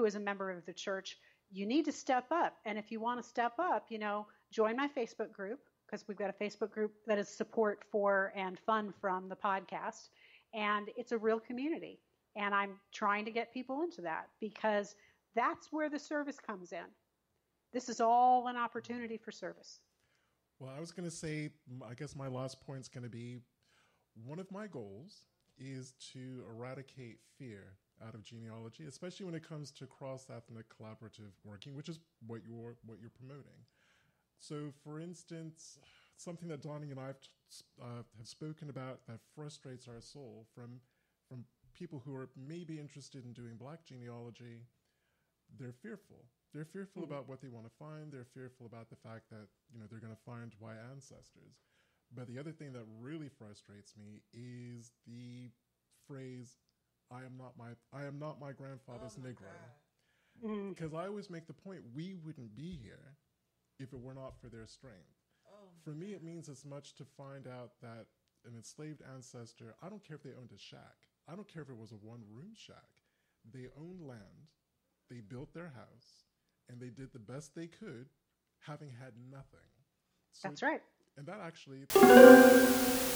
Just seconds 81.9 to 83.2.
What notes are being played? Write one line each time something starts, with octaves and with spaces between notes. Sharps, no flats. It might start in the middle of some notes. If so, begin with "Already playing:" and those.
G4
B3
B4
C5
C4